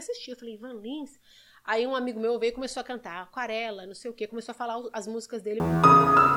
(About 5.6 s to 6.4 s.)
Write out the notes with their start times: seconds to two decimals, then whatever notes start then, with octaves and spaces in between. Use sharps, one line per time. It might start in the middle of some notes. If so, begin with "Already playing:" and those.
Already playing: E2
5.84 C#3 D#6
6.17 E6